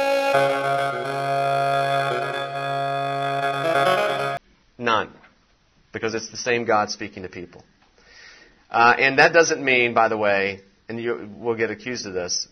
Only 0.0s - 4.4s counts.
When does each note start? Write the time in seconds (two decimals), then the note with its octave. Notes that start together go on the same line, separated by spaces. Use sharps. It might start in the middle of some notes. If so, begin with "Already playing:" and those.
Already playing: C#4
0.34 C#3
0.49 C#3
0.63 C#3
0.78 C#3
0.92 B2
1.04 C#3
2.10 B2
2.21 C#3
2.33 C#3
2.54 C#3
3.42 C#3
3.53 C#3
3.64 E3
3.74 C#3
3.86 F#3
3.97 G#3
4.08 C#3
4.19 C#3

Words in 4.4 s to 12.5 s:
None. Because it's the same God speaking to people. Uh, and that doesn't mean, by the way, and you will get accused of this,